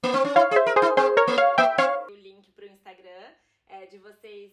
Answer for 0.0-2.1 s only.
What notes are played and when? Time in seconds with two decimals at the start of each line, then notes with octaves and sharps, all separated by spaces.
0.03 A#3
0.14 C4
0.25 C#4
0.36 E4 C#5 F5
0.51 G#4
0.56 C5 E5
0.66 A#4
0.76 G#4 C5
0.82 E4
0.97 C4 G#4 C5
1.17 A#4 C#5
1.28 A#3
1.38 C#5 F5
1.58 A#3 E5 G5
1.78 C4 C#5 F5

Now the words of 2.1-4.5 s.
o link para o Instagram é, de vocês